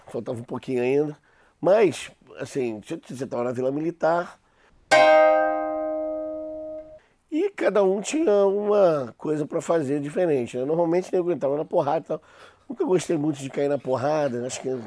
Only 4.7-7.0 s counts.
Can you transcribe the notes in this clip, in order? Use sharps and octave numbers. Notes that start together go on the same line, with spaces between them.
D#4 C5 F5 G5